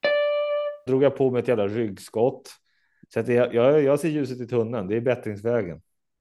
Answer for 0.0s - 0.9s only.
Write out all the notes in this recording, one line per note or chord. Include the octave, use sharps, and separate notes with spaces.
D5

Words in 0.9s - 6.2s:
drog jag på mig ett jävla ryggskott. Så att det, jag, jag ser ljuset i tunneln. Det är bättringsvägen.